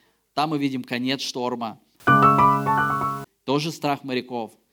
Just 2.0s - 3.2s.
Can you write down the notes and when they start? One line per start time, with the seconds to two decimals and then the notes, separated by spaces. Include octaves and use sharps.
2.07 C#3 G#3 D6 F#6
2.23 C#6 E6
2.38 B5 D6
2.66 A5 C#6
2.77 D6 F#6
2.90 C#6 E6
3.01 C#6 E6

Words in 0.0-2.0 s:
Там мы видим конец шторма,